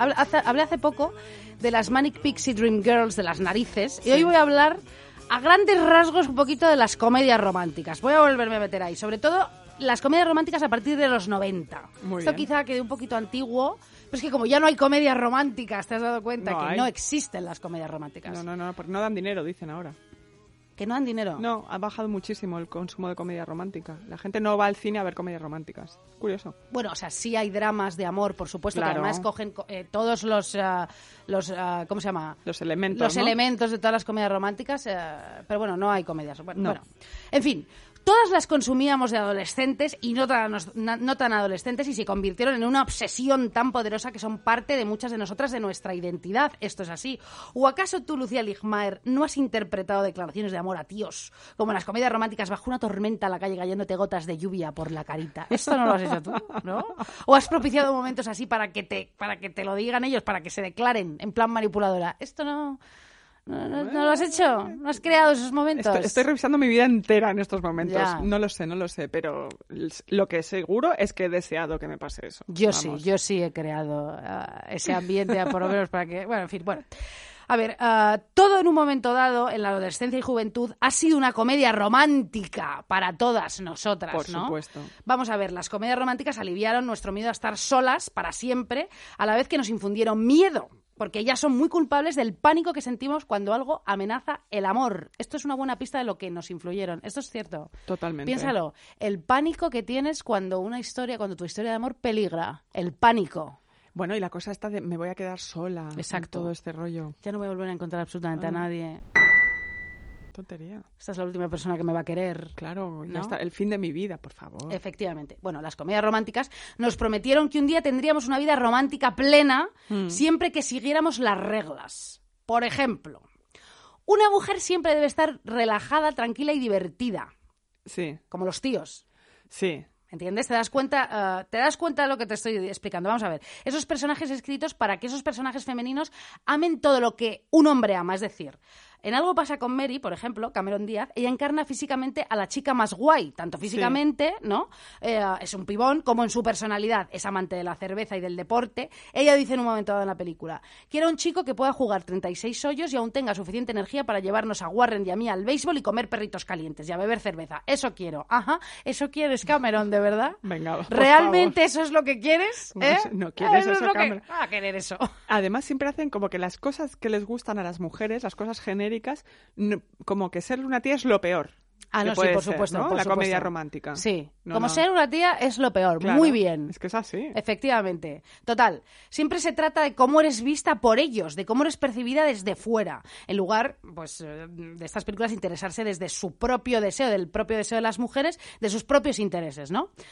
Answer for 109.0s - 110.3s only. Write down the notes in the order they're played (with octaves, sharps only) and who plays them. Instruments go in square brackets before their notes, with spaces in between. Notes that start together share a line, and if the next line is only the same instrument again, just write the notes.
[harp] B6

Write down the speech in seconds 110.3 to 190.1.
Tontería. Esta es la última persona que me va a querer. Claro, ya ¿No? está. El fin de mi vida, por favor. Efectivamente. Bueno, las comedias románticas nos prometieron que un día tendríamos una vida romántica plena Mm. siempre que siguiéramos las reglas. Por ejemplo, una mujer siempre debe estar relajada, tranquila y divertida, Sí, como los tíos. sí. ¿Entiendes? ¿Te das cuenta, ah, te das cuenta de lo que te estoy explicando? Vamos a ver. Esos personajes escritos para que esos personajes femeninos amen todo lo que un hombre ama. Es decir, en algo pasa con Mary, por ejemplo, Cameron Díaz, ella encarna físicamente a la chica más guay, tanto físicamente, ¿no? Eh, es un pibón, como en su personalidad. Es amante de la cerveza y del deporte. Ella dice en un momento dado en la película, quiero un chico que pueda jugar 36 hoyos y aún tenga suficiente energía para llevarnos a Warren y a mí al béisbol y comer perritos calientes y a beber cerveza. Eso quiero. Ajá, eso quieres, Cameron, ¿de verdad? Venga, por ¿Realmente favor. eso es lo que quieres? No ¿Eh? sé, no quieres es eso, lo que- Cameron. Ah, querer eso. Además, siempre hacen como que las cosas que les gustan a las mujeres, las cosas genéricas, como que ser una tía es lo peor. Ah, no, sí, por ser, supuesto. ¿no? por la supuesto. comedia romántica. Sí. No, Como no. ser una tía es lo peor. Claro, Muy bien. Es que es así. Efectivamente. Total. Siempre se trata de cómo eres vista por ellos, de cómo eres percibida desde fuera, en lugar, pues, eh, de estas películas interesarse desde su propio deseo, del propio deseo de las mujeres, de sus propios intereses, ¿no?